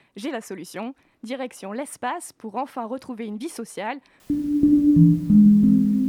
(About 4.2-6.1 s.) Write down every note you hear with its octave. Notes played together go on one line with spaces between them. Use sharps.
D4
D4
E3
G#3
C4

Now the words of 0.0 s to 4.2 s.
j'ai la solution. Direction l'espace pour enfin retrouver une vie sociale,